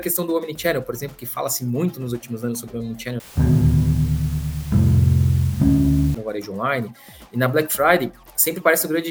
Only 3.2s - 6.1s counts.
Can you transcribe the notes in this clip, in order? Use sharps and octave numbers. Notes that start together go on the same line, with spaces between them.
D1 D#2 B2
C2 F2 A2
D2 A#3 C#4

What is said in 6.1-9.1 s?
no varejo online. E na Black Friday sempre parece um grande